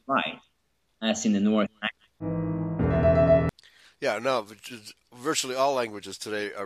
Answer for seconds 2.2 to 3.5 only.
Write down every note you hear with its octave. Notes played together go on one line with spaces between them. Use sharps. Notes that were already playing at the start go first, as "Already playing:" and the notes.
Already playing: G#1 G#2 E3
E1 E2 C#3
E5
E5
E5
E5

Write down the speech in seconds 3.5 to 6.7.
Yeah, no, virtually all languages today are